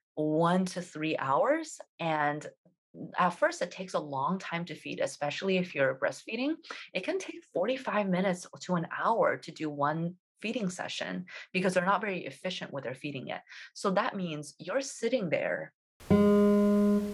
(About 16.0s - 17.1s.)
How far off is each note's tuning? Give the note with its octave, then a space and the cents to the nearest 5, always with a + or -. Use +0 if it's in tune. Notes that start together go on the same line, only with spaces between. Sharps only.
G#3 -20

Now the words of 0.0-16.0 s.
1 to 3 hours and at first it takes a long time to feed especially if you're breastfeeding it can take 45 minutes to an hour to do one feeding session because they're not very efficient with their feeding it. So that means you're sitting there